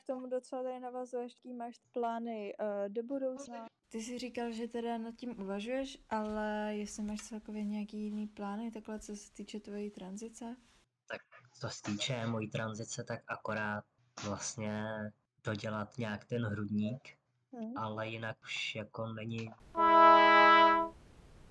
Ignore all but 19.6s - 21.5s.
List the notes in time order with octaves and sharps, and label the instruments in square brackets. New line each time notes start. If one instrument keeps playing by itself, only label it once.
[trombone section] G#3 E4